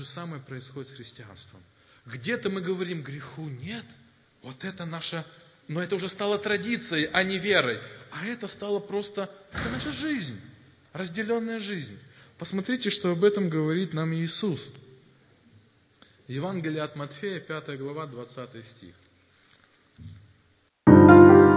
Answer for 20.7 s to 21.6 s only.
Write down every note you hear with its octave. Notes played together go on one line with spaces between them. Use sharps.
G2 D3 F3 D#4
F4
G4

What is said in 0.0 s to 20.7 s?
самое происходит с христианством. Где-то мы говорим, греху нет. Вот это наша, но это уже стало традицией, а не верой. А это стало просто, это наша жизнь, разделенная жизнь. Посмотрите, что об этом говорит нам Иисус. Евангелие от Матфея, 5 глава, 20 стих.